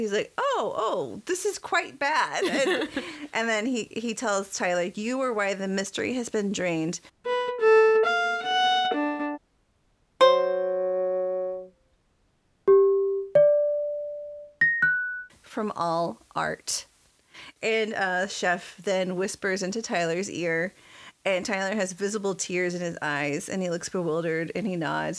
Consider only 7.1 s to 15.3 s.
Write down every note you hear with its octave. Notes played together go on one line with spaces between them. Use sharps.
B4
A4
F5
F#5
D4
F#3 C5
G4
D5
A#6
F#6